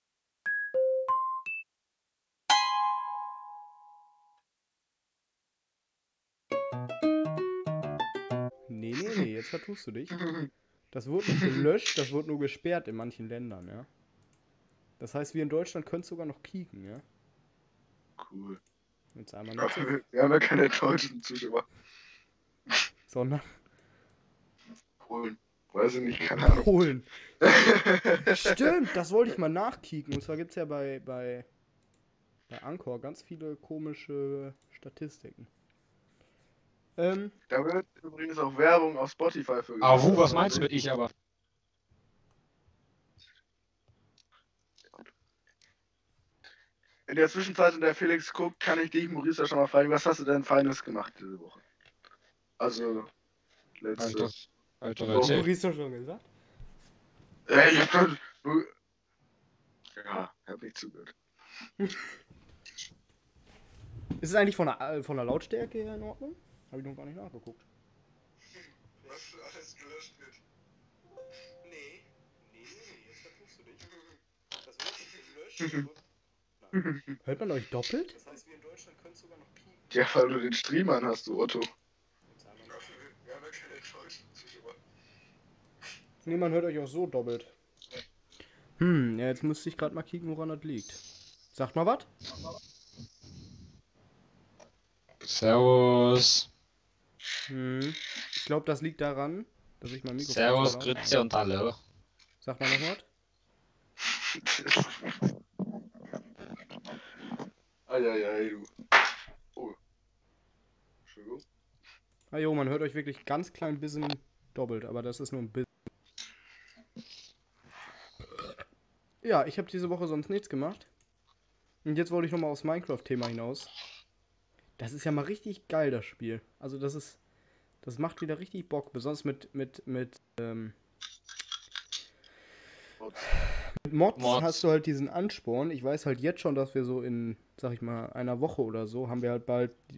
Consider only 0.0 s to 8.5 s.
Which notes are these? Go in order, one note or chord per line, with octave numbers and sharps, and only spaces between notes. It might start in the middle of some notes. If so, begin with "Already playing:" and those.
G#6
C5
C6
E7
G#5 B5 C6
C#5
B2
E5
D#4
D#3
F#4
D#3
D2
A5
G4
B2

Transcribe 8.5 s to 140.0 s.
nee, nee, nee, jetzt vertust du dich. Das wurde nicht gelöscht, das wurde nur gesperrt in manchen Ländern, ja. Das heißt, wir in Deutschland können sogar noch kicken, ja. Cool. Jetzt einmal Aber wir haben ja keine deutschen Zuschauer. sondern Polen. Weiß ich nicht, keine Ahnung. Polen. Stimmt, das wollte ich mal nachkicken. Und zwar gibt es ja bei, bei, bei Anchor ganz viele komische Statistiken. Ähm, Da wird übrigens auch Werbung auf Spotify für Aber Wu, was meinst du mit ich aber? In der Zwischenzeit, in der Felix guckt, kann ich dich, Maurice, ja schon mal fragen, was hast du denn Feines gemacht diese Woche? Also, letzte. Alter, Alter, erzähl. Maurice doch schon gesagt. Ey, ich hab nur... Ja, hab nicht zugehört. Ist es eigentlich von der, äh, von der Lautstärke her in Ordnung? Habe ich noch gar nicht nachgeguckt. Was alles gelöscht wird. Nee, nee, nee, jetzt vertust du dich. Das wird nicht gelöscht. Hört man euch doppelt? Das heißt, wir in Deutschland können sogar noch kicken. Ja, weil du den Stream an hast, du Otto. Wir haben ja keine deutschen Zuschauer. Nee, man hört euch auch so doppelt. Hm, ja, jetzt müsste ich gerade mal kicken, woran das liegt. Sagt mal was? Servus. Hm. Ich glaube, das liegt daran, dass ich mein Mikrofon. Servus. Grüße und alle. Sag mal noch was. Eieiei, du. Oh. Entschuldigung. Ah jo, man hört euch wirklich ganz klein bisschen doppelt, aber das ist nur ein bisschen. Ja, ich habe diese Woche sonst nichts gemacht. Und jetzt wollte ich nochmal aufs Minecraft-Thema hinaus. Das ist ja mal richtig geil, das Spiel. Also das ist. Das macht wieder richtig Bock. Besonders mit, mit, mit, ähm, mit Mods, Mods. hast du halt diesen Ansporn. Ich weiß halt jetzt schon, dass wir so in, sag ich mal, einer Woche oder so, haben wir halt bald